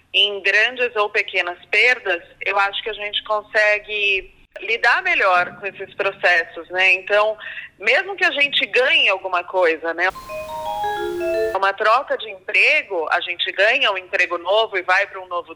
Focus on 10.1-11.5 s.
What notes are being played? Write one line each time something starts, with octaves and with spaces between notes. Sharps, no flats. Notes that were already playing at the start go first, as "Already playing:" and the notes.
C6
D#5
A#5
G#5
G#4
F4
E5
A4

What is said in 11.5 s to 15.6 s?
Uma troca de emprego, a gente ganha um emprego novo e vai para um novo